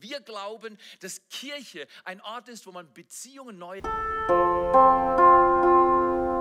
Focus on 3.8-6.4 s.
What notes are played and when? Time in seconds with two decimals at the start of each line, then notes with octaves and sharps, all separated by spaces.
3.84 A4
4.29 F3
4.73 C4
5.18 F4
5.63 F4